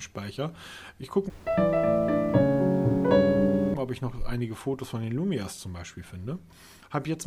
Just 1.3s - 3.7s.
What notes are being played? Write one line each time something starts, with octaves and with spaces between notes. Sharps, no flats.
E5
E3 D5
E5
A2 D5
D4 D5
C#3 C#5
F#3
C#3
B4
G2 C#5
G2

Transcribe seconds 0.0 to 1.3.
speichere. Ich gucke